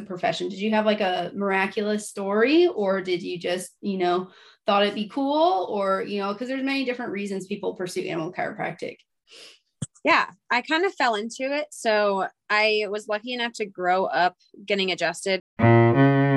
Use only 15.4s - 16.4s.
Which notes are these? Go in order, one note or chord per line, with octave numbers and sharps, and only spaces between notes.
A#2
C#3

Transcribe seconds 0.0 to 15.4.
a profession? Did you have like a miraculous story or did you just you know thought it'd be cool? Or you know because there's many different reasons people pursue animal chiropractic. Yeah i kind of fell into it. So i was lucky enough to grow up getting adjusted.